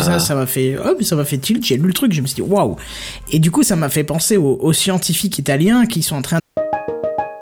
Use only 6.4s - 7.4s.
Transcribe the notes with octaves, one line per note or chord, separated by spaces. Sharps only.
D#5
G#5
A#4
D#5
G#5